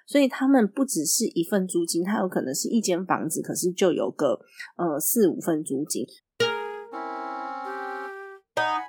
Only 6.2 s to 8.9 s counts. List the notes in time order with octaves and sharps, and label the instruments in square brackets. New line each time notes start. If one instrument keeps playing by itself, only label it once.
[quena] G#4 [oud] A#4
[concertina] C4 C#4 [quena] E4
[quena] G4
[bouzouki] D#4 [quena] F#5 [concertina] G#5 B5